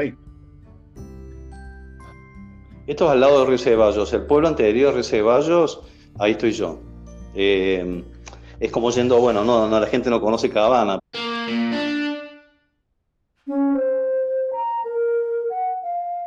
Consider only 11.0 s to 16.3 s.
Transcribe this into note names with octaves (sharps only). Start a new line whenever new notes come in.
A#3
A#2
D4
C#4
C5
A#5
A#4
F#5
F5